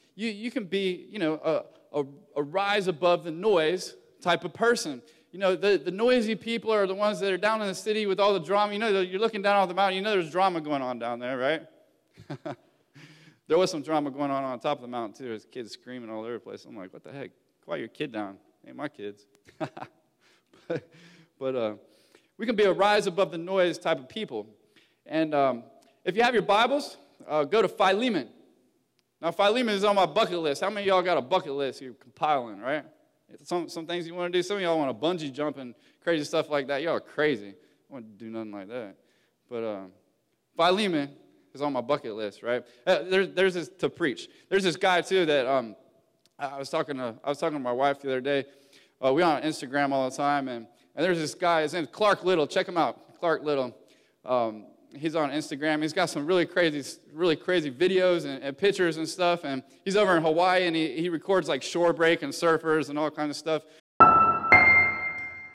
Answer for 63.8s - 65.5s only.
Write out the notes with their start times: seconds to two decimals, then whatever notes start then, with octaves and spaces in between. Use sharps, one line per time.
64.00 E6
64.52 C7